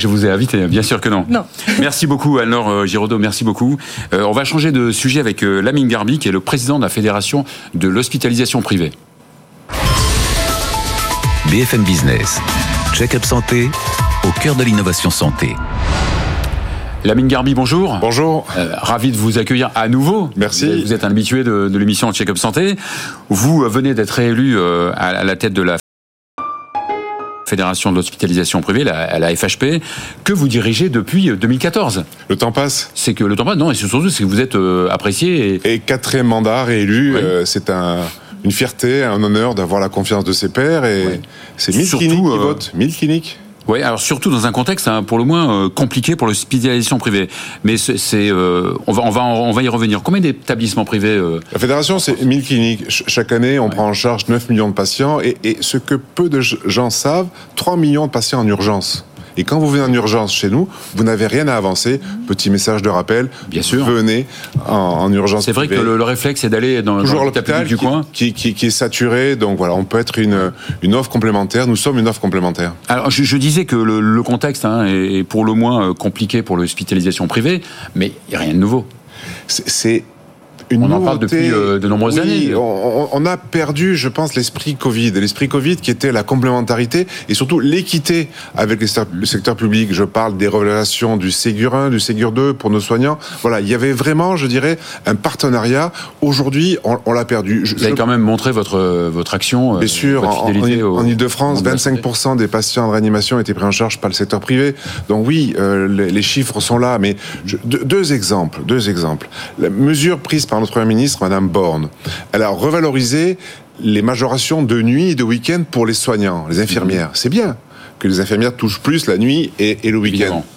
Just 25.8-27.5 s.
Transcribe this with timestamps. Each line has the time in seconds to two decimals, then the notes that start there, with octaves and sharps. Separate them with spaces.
26.38 D6
26.75 G#5
26.89 G#4
27.19 D#6